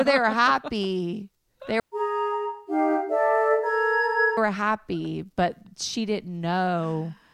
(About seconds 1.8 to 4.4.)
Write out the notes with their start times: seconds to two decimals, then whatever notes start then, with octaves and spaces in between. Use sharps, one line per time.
1.93 G#4 A#5
2.69 D#4 G4 F5
3.09 A4 D5 E5
3.63 A4 A#4 A#5 G#6